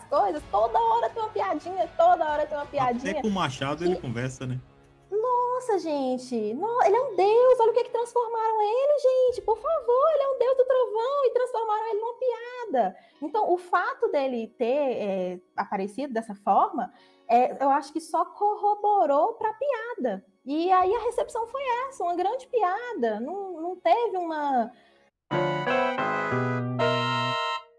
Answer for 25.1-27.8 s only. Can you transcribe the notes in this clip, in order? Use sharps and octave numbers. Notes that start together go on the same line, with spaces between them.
D2 F3 C#5 F#5 B5
B3 C5 C#5 E5 F#5 G5 B5
G#1 G#4 B4 C5 E5
B2 G4
A#4 D#5 E5 A#5 C6 E6